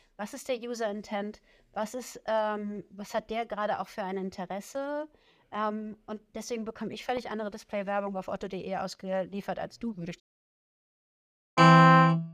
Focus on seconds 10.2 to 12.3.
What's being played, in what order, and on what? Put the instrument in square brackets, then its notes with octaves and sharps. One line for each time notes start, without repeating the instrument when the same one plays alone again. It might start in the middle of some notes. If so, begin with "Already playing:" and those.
[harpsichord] E3 [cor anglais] C4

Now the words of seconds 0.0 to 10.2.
was ist der User Intent? Was ist, ähm, was hat der gerade auch für ein Interesse? Ähm, und deswegen bekomme ich völlig andere Display-Werbung auf otto.de ausgeliefert als du, würde ich